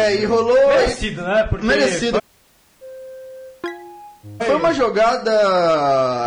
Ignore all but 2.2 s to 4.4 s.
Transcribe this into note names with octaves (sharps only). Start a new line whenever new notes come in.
C5
F4 G#5 G#6 B6
G#2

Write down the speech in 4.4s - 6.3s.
Foi uma jogada.